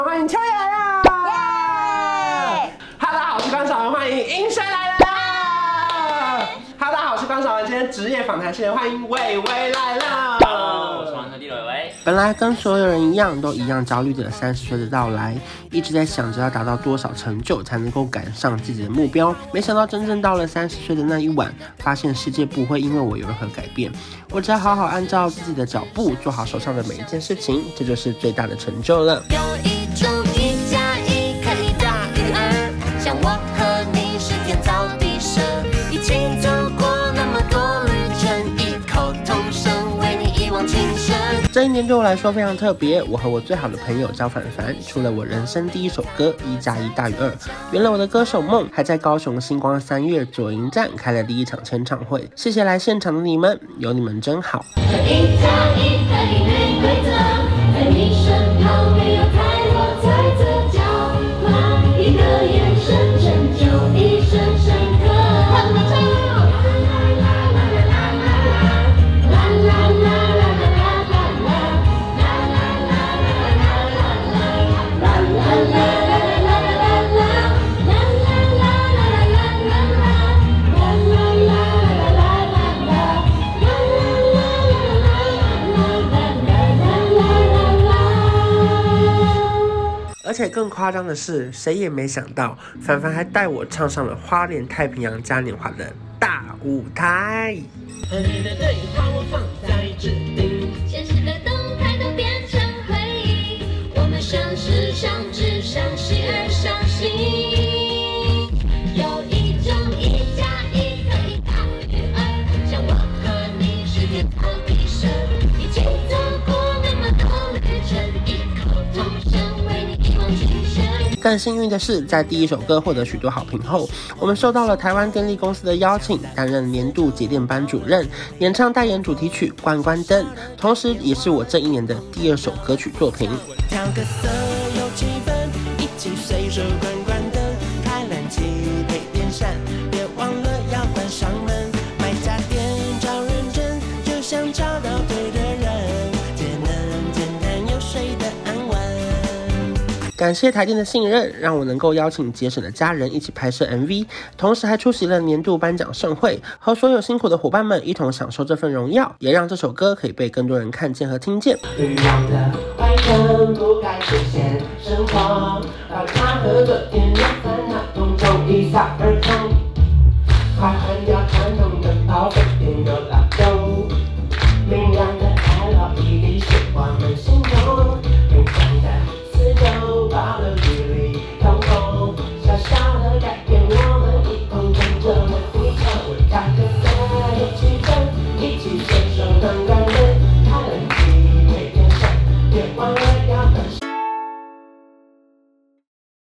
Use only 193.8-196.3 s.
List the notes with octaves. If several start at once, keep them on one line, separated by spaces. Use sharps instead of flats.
C#4 E4 A4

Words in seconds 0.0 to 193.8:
欢迎秋叶来了。哈喽，大家好，我是关韶文。欢迎英生来了。职业访谈线，欢迎伟伟来了。我是王特地的玮玮。本来跟所有人一样，都一样焦虑着三十岁的到来，一直在想着要达到多少成就才能够赶上自己的目标。没想到真正到了三十岁的那一晚，发现世界不会因为我有任何改变，我只要好好按照自己的脚步，做好手上的每一件事情，这就是最大的成就了。有一这一年对我来说非常特别，我和我最好的朋友赵凡凡出了我人生第一首歌《一加一大于二》，圆了我的歌手梦，还在高雄星光三月左营站开了第一场签唱会。谢谢来现场的你们，有你们真好。一加一可以没规则，在你而且更夸张的是，谁也没想到，凡凡还带我唱上了花莲太平洋嘉年华的大舞台。相识、相知、相惜而相信。更幸运的是，在第一首歌获得许多好评后，我们受到了台湾电力公司的邀请，担任年度节电班主任，演唱代言主题曲《关关灯》，同时也是我这一年的第二首歌曲作品。调个色，有气氛，一起随手关关灯，开冷气配电扇，别忘了要关上门。买家电找认真，就像找到对的 感谢台电的信任，让我能够邀请节省的家人一起拍摄 MV，同时还出席了年度颁奖盛会，和所有辛苦的伙伴们一同享受这份荣耀，也让这首歌可以被更多人看见和听见。快给我们一同。